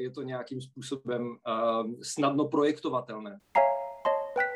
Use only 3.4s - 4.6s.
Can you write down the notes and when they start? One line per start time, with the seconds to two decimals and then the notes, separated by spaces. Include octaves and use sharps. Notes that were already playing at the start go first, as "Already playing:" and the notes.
3.55 C#5 E5 F5 G#5 A#5 C7
4.05 C#5 D#5 A5 C6
4.36 B4 G5 F#6 B6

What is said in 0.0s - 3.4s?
je to nějakým způsobem uh, snadno projektovatelné